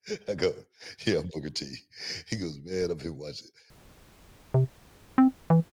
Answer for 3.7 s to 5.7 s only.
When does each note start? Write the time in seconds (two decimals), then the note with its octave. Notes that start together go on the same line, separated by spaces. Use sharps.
4.54 C3
5.18 C4
5.50 E3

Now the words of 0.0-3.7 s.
I go, "Yeah, I'm Booker T." He goes, "Man, I've been watching."